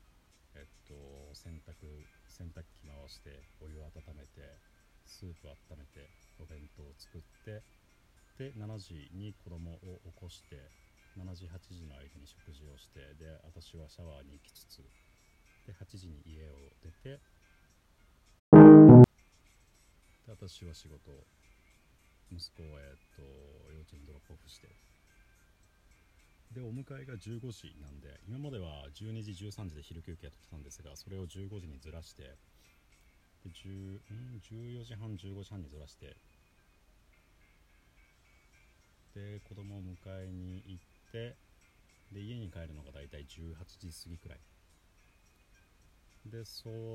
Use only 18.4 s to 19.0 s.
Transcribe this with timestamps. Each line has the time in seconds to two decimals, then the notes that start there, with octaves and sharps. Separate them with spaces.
18.53 D#3 G#3 D#4
18.89 B2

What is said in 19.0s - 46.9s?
で私は仕事息子を、えっと幼稚園ドロップオフして。でお迎えが15時なんで今までは12時13時で昼休憩とってたんですがそれを15時にずらして で10ん14時半15時半にずらして で子供を迎えに行って で家に帰るのが大体18時過ぎくらい。でそう